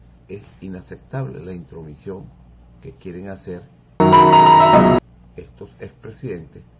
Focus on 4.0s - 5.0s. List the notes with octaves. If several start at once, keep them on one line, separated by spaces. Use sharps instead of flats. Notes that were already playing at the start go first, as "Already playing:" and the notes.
Already playing: F#2 D#3 F#3 A#5
B5
A#5
A#5
E5
C#2 B2 F#3 D#5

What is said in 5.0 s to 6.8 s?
estos expresidentes